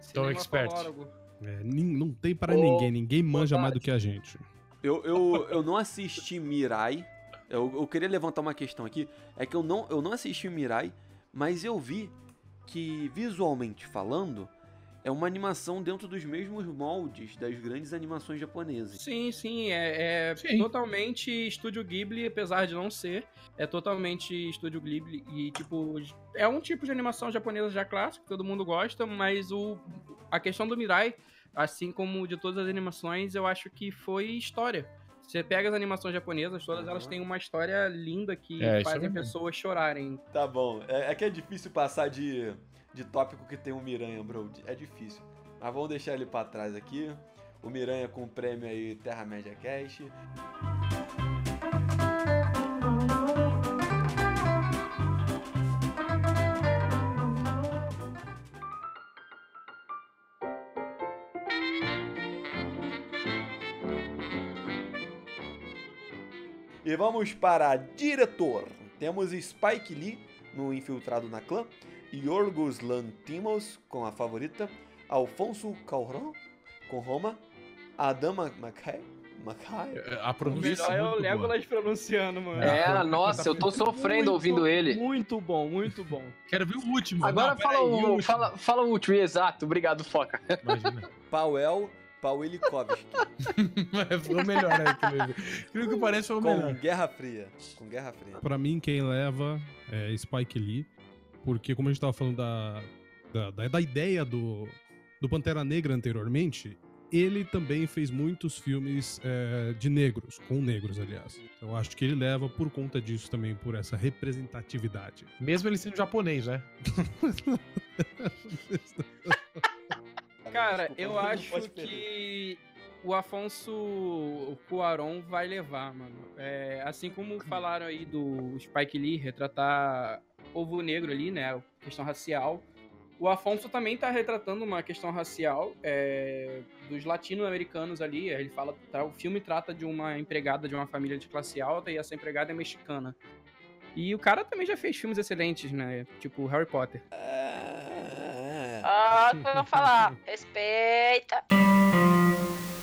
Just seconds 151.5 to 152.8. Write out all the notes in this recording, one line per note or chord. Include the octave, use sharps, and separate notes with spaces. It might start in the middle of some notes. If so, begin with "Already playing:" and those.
G3
F3